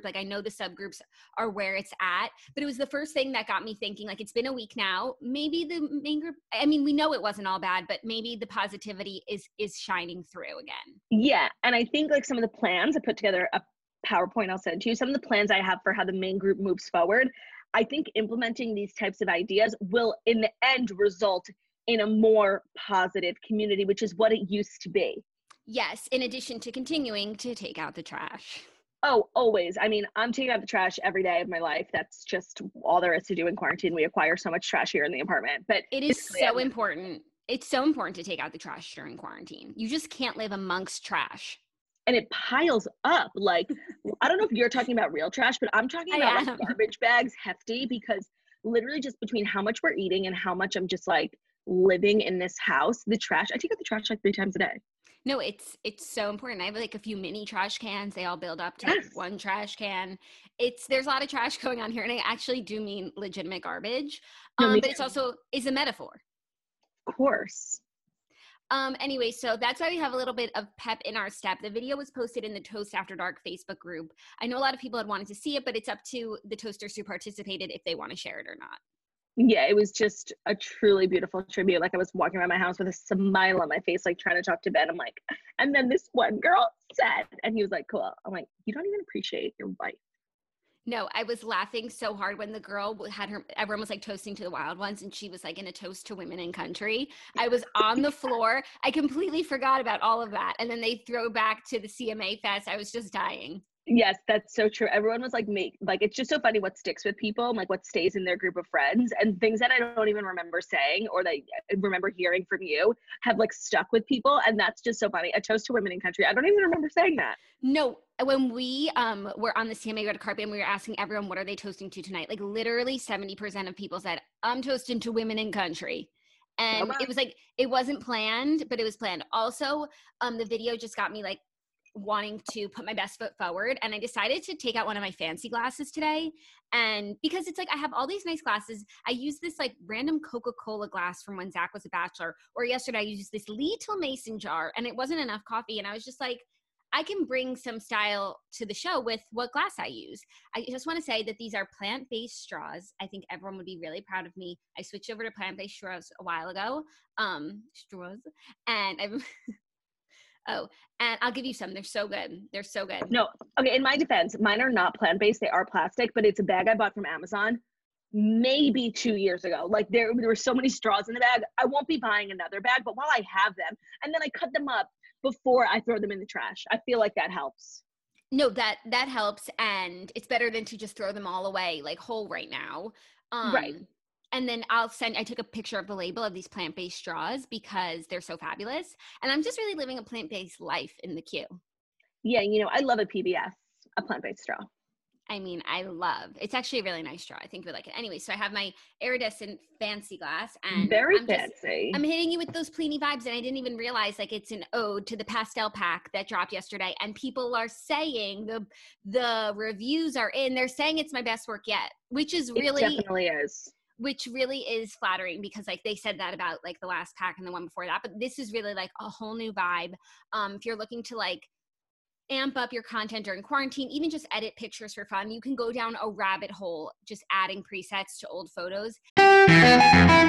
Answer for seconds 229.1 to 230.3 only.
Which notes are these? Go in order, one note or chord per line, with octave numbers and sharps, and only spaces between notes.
G4
E3
B3
G#5
F2
E4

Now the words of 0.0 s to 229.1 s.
Like, I know the subgroups are where it's at, but it was the first thing that got me thinking, like, it's been a week now. Maybe the main group, I mean, we know it wasn't all bad, but maybe the positivity is is shining through again. yeah and i think like some of the plans i put together a powerpoint i'll send to you some of the plans i have for how the main group moves forward i think implementing these types of ideas will in the end result in a more positive community which is what it used to be Yes, in addition to continuing to take out the trash. Oh, always. I mean, I'm taking out the trash every day of my life. That's just all there is to do in quarantine. We acquire so much trash here in the apartment. But It is so important. It's so important to take out the trash during quarantine. You just can't live amongst trash. And it piles up. Like, I don't know if you're talking about real trash, but I'm talking about like garbage bags hefty because literally just between how much we're eating and how much I'm just like living in this house, the trash, I take out the trash like three times a day. No, it's it's so important. I have like a few mini trash cans. They all build up to like one trash can. It's there's a lot of trash going on here, and I actually do mean legitimate garbage. Um, but it's also is a metaphor. Of course. Um, anyway, so that's why we have a little bit of pep in our step. The video was posted in the Toast After Dark Facebook group. I know a lot of people had wanted to see it, but it's up to the toasters who participated if they want to share it or not. Yeah, it was just a truly beautiful tribute. Like I was walking around my house with a smile on my face, like trying to talk to Ben. I'm like, and then this one girl said, and he was like, cool. I'm like, you don't even appreciate your wife. No, I was laughing so hard when the girl had her, everyone was like toasting to the wild ones, and she was like in a toast to women in country. I was on the floor. I completely forgot about all of that. And then they throw back to the CMA Fest. I was just dying. Yes, that's so true. Everyone was like, make like it's just so funny what sticks with people, and, like what stays in their group of friends, and things that I don't even remember saying or that I remember hearing from you have like stuck with people, and that's just so funny. A toast to women in country. I don't even remember saying that. No, when we um were on the CMA red carpet and we were asking everyone what are they toasting to tonight, like literally 70% of people said, I'm toasting to women in country. And Come it was like it wasn't planned, but it was planned. Also, um the video just got me like wanting to put my best foot forward and I decided to take out one of my fancy glasses today and because it's like I have all these nice glasses I use this like random Coca-Cola glass from when Zach was a bachelor or yesterday I used this little mason jar and it wasn't enough coffee and I was just like I can bring some style to the show with what glass I use. I just want to say that these are plant based straws. I think everyone would be really proud of me. I switched over to plant based straws a while ago. Um, straws, and I'm. oh, and I'll give you some. They're so good. They're so good. No, okay. In my defense, mine are not plant based. They are plastic, but it's a bag I bought from Amazon maybe two years ago. Like there, there were so many straws in the bag. I won't be buying another bag, but while I have them, and then I cut them up before I throw them in the trash. I feel like that helps. No, that that helps, and it's better than to just throw them all away like whole right now. Um, Right. And then I'll send. I took a picture of the label of these plant based straws because they're so fabulous, and I'm just really living a plant based life in the queue. Yeah, you know, I love a PBS, a plant based straw. I mean, I love. It's actually a really nice straw. I think we like it. Anyway, so I have my iridescent fancy glass, and Very I'm just- fancy. I'm hitting you with those Pliny vibes, and I didn't even realize like it's an ode to the pastel pack that dropped yesterday. And people are saying the the reviews are in. They're saying it's my best work yet, which is it really definitely is. Which really is flattering because like they said that about like the last pack and the one before that. But this is really like a whole new vibe. Um, if you're looking to like amp up your content during quarantine, even just edit pictures for fun, you can go down a rabbit hole just adding presets to old photos.